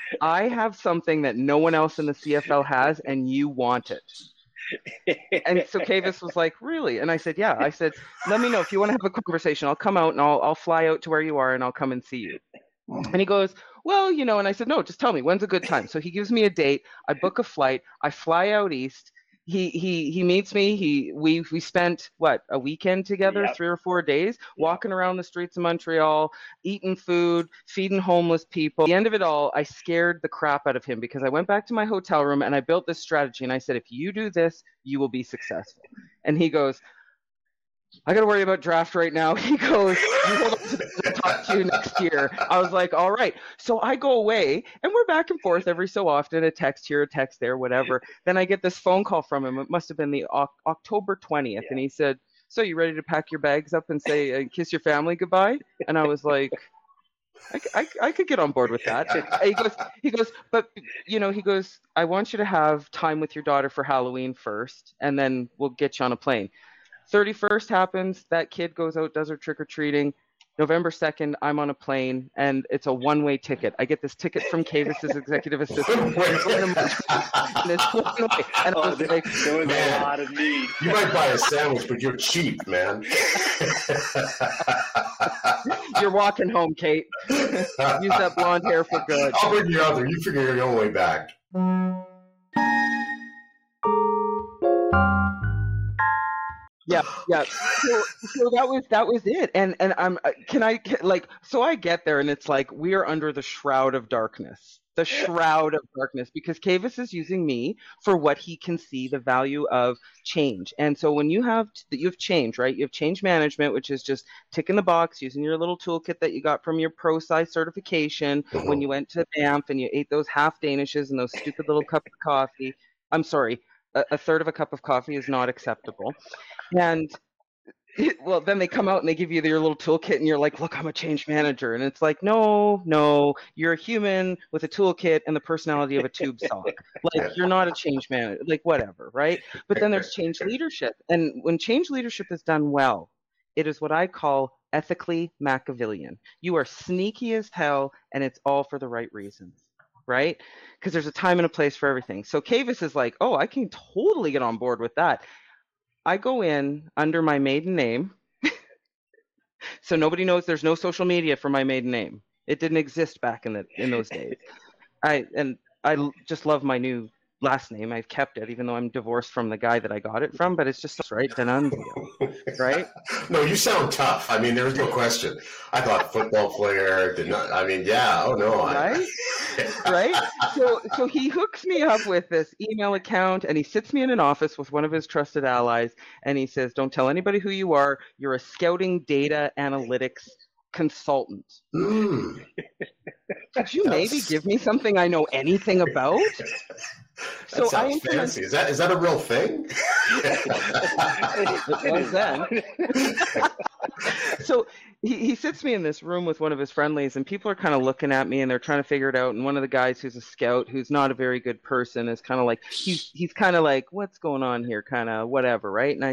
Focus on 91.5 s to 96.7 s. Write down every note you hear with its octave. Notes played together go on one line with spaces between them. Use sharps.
F#3
A#3 D4 G#5 A#5 A#6
G#3 G#4 A4 A#5 D6
F4 G#4 C5 C#5 F5
F2 G3 G5 C6 D6 F6
A1 G#2 F#6
A5 C6 F6 G#6 A#6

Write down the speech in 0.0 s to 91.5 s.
I have something that no one else in the CFL has, and you want it. And so Kavis was like, "Really?" And I said, "Yeah." I said, "Let me know if you want to have a conversation. I'll come out and I'll I'll fly out to where you are and I'll come and see you." And he goes, "Well, you know." And I said, "No, just tell me when's a good time." So he gives me a date. I book a flight. I fly out east. He he he meets me. He we we spent what a weekend together, Yep. three or four days, walking around the streets of Montreal, eating food, feeding homeless people. At the end of it all, I scared the crap out of him because I went back to my hotel room and I built this strategy and I said, if you do this, you will be successful. And he goes, I got to worry about draft right now. He goes, you hold on to this, I'll talk to you next year. I was like, all right. So I go away and we're back and forth every so often, a text here, a text there, whatever. Then I get this phone call from him. It must have been the Oc- October 20th. And he said, so you ready to pack your bags up and say, uh, kiss your family goodbye? And I was like, "I I could get on board with that. he goes, he goes, but you know, he goes, I want you to have time with your daughter for Halloween first, and then we'll get you on a plane. 31st happens, that kid goes out, does her trick or treating. November 2nd, I'm on a plane, and it's a one way ticket. I get this ticket from Kavis's executive assistant. and it's one way. And I Oh, was there, like, there was Man. a lot of need. You might buy a sandwich, but you're cheap, man. You're walking home, Kait. Use that blonde hair for good. I'll bring you out there. You figure your own way back.